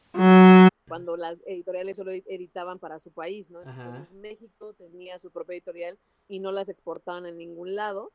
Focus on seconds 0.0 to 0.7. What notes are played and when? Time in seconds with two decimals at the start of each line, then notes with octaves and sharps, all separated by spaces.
0.18 F#3